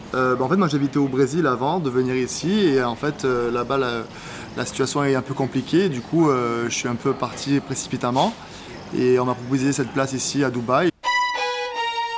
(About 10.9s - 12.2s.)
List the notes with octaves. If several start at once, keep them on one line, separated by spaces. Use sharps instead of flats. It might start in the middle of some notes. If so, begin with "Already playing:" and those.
B5
B4 G#5
A#4 A#5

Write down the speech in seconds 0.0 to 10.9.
Euh, bah, En fait moi j'habitais au Brésil avant de venir ici et en fait là-bas la, situation est un peu compliquée. Du coup je suis un peu parti précipitamment. Et on m'a proposé cette place ici à Dubaï.